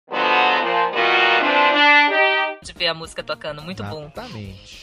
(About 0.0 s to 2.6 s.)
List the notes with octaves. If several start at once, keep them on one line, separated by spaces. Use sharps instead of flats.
D3 F3 F#3 G#3 B3
A#2 F3
A#2 D#3 G3 B3 F4 F#4
E3 F3 C4 D4
D4
D#4 G4